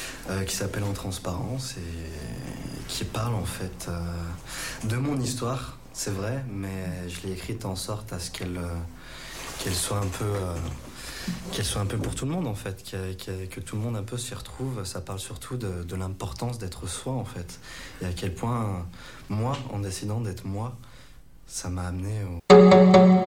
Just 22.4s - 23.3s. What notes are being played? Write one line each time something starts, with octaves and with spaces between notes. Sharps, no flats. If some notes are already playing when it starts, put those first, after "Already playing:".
F#3 G#4
F#3
F#3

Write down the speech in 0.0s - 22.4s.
qui s'appelle En transparence et qui parle en fait de mon histoire, c'est vrai, mais je l'ai écrite en sorte à ce qu'elle euh, qu'elle soit un peu euh, qu'elle soit un peu pour tout le monde en fait, que tout le monde un peu s'y retrouve. Ça parle surtout de, l'importance d'être soi en fait, et à quel point moi, en décidant d'être moi, ça m'a amené